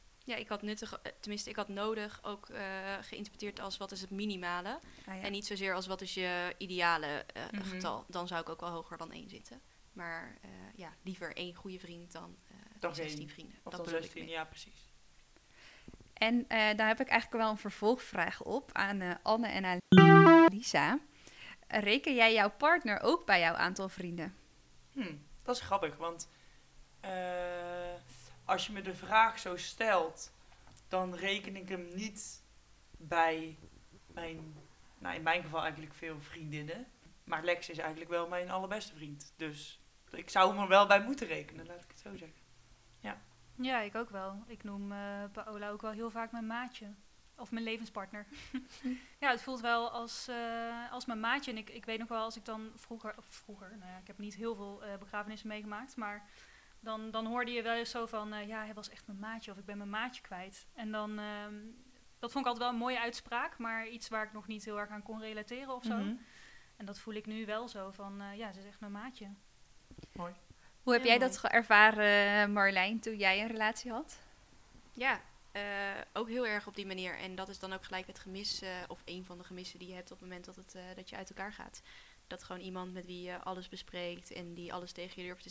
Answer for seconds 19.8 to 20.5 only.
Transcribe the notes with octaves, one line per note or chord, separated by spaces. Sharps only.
F#3
E3 G4
E4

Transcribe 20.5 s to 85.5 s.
Lisa. Reken jij jouw partner ook bij jouw aantal vrienden? Hm, dat is grappig, want eh, als je me de vraag zo stelt, dan reken ik hem niet bij mijn, nou in mijn geval eigenlijk veel vriendinnen. Maar Lex is eigenlijk wel mijn allerbeste vriend. Dus ik zou hem er wel bij moeten rekenen, laat ik het zo zeggen. Ja, ik ook wel. Ik noem eh Paola ook wel heel vaak mijn maatje. Of mijn levenspartner. ja, het voelt wel als, eh, als mijn maatje. En ik, ik weet nog wel, als ik dan vroeger... Of vroeger, nou ja, ik heb niet heel veel eh, begrafenissen meegemaakt. Maar dan, dan hoorde je wel eens zo van... eh, ja, hij was echt mijn maatje. Of ik ben mijn maatje kwijt. En dan... ehm, dat vond ik altijd wel een mooie uitspraak. Maar iets waar ik nog niet heel erg aan kon relateren of zo. Mhm. En dat voel ik nu wel zo van... eh, ja, ze is echt mijn maatje. Mooi. Hoe heb jij mooi. dat ervaren, Marlijn, toen jij een relatie had? Ja, eh, ook heel erg op die manier. En dat is dan ook gelijk het gemis, eh, of een van de gemissen die je hebt op het moment dat, het, eh, dat je uit elkaar gaat. Dat gewoon iemand met wie je alles bespreekt en die alles tegen je durft te